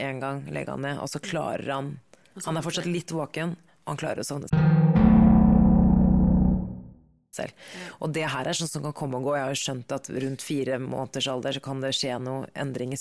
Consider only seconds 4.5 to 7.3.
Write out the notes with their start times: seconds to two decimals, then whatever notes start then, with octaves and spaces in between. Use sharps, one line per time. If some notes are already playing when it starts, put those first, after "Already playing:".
4.53 D#3 F3
4.95 D#1 B1 A3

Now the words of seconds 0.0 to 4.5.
én gang, legge han ned, og så klarer han Han er fortsatt litt våken. Han klarer å sovne